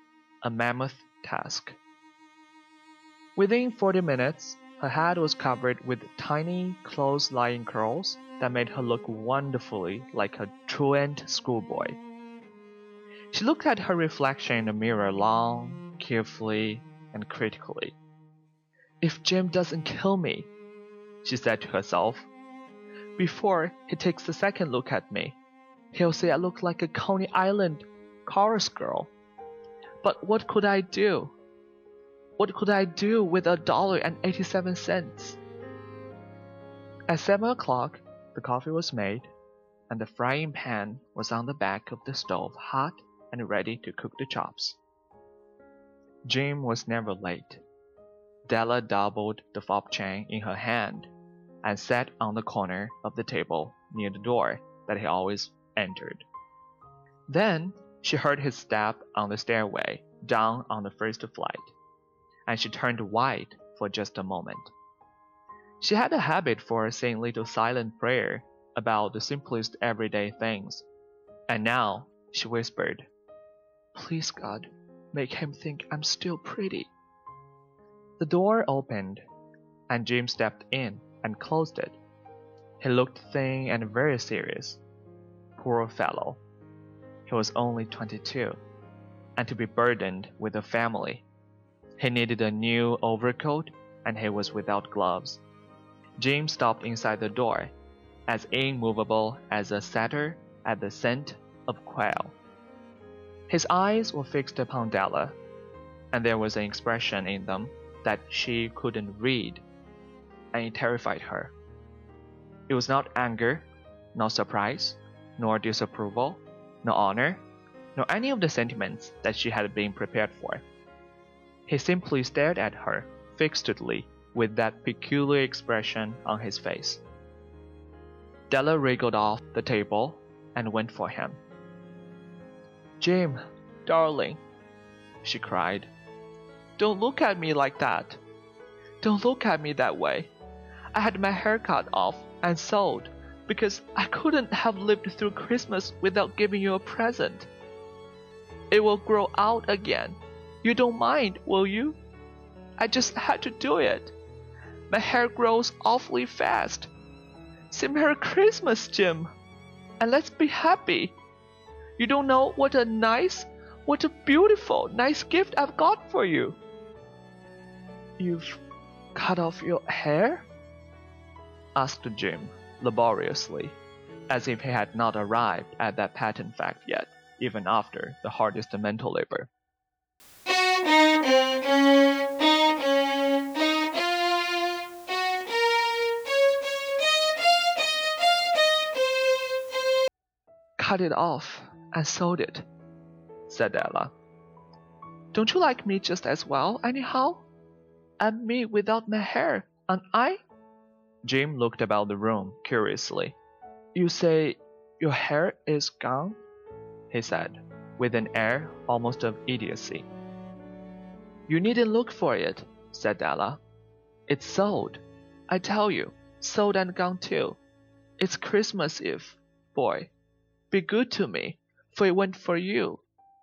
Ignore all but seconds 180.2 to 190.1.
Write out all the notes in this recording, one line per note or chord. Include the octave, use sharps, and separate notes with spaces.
F#4
D#4
C4
C#4
D#4
C#4
D#4
F4
F#4
A#4
C#5
C#5
D#5
F5
D#5
F5
D#5
C5
C5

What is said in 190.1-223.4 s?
Cut it off and sold it, said Della. Don't you like me just as well, anyhow? I'm me without my hair, aren't I? Jim looked about the room curiously. You say your hair is gone? he said, with an air almost of idiocy. You needn't look for it, said Della. It's sold. I tell you, sold and gone too. It's Christmas Eve, boy. Be good to me, for it went for you.